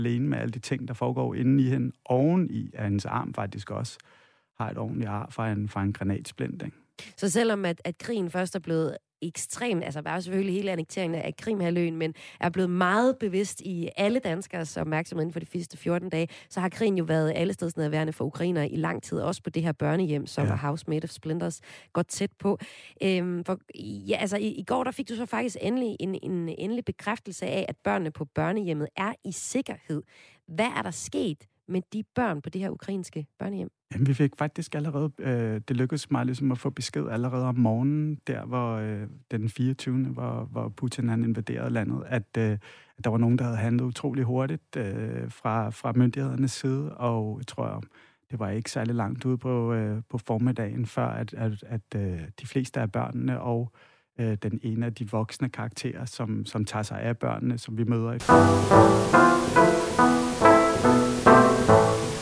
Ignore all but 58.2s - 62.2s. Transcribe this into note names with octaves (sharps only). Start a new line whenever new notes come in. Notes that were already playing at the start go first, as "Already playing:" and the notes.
G2 E3 B3
A2 E3 G3
E3 B3 F4 C5
F3 A3 E4 B4
E3 B3 E4
E3 A3 C4 E4 A4
B2 B3 E4 A4
B2 A3 C4 G4 C5
A2 E3 A3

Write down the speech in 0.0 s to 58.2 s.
alene med alle de ting, der foregår inde i hende, oven i af hendes arm faktisk også har et ordentligt ar fra en, fra en granatsplint. Ikke? Så selvom at, at krigen først er blevet ekstremt, altså bare selvfølgelig hele annekteringen af Krimhaløen, men er blevet meget bevidst i alle danskers opmærksomhed inden for de sidste 14 dage, så har krigen jo været alle steds nærværende for ukrainer i lang tid, også på det her børnehjem, som ja. House Made of Splinters, godt tæt på. Øhm, for, ja, altså i, i går, der fik du så faktisk endelig en, en endelig bekræftelse af, at børnene på børnehjemmet er i sikkerhed. Hvad er der sket med de børn på det her ukrainske børnehjem? Jamen, vi fik faktisk allerede, øh, det lykkedes mig ligesom at få besked allerede om morgenen, der hvor øh, den 24. Hvor, hvor Putin han invaderede landet, at, øh, at der var nogen, der havde handlet utrolig hurtigt øh, fra, fra myndighedernes side, og jeg tror, det var ikke særlig langt ude på, øh, på formiddagen, før at, at, at øh, de fleste af børnene og øh, den ene af de voksne karakterer, som, som tager sig af børnene, som vi møder i